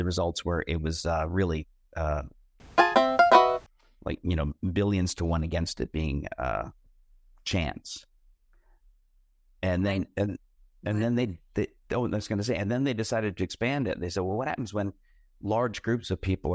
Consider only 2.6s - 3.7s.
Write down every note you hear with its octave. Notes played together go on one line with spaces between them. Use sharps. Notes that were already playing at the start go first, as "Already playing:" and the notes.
F4 G#4 G#5 A5
C4 E5
F5
F#4 A#4 B4 D#5 E5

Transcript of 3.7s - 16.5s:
like you know billions to one against it being uh, chance. And then and and then they, they oh I was going to say and then they decided to expand it. They said, well, what happens when large groups of people